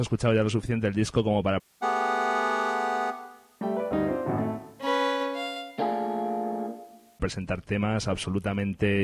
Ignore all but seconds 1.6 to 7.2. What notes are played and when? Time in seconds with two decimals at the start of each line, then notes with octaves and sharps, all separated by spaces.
1.82 A3 B3 G4 G#4 F#5
3.61 G3 A3 E5 G5
3.76 B4 D5
3.91 D2 G2 D#4 D#5
4.07 C4 D4 F4 C5
4.25 G#1 F#2 A2 F#4
4.38 A3
4.81 C#4 B4
5.35 F5
5.78 A3 A#3 D4 F4 G#4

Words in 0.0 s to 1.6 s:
escuchado ya lo suficiente el disco como para